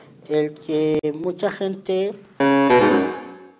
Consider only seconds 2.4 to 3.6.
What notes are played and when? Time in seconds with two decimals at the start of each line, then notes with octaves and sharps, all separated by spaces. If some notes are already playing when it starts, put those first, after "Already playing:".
Already playing: C#3
2.69 B2
2.80 G#2
2.91 F#2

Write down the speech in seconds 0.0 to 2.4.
el que mucha gente